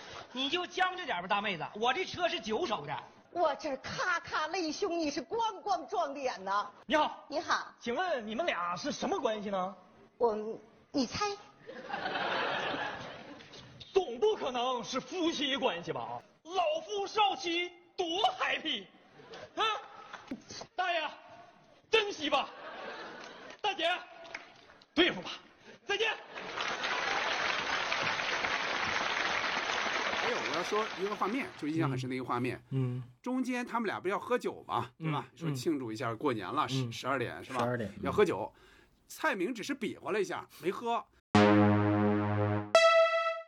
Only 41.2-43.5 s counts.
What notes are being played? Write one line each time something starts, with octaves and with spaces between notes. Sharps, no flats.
G#2
E5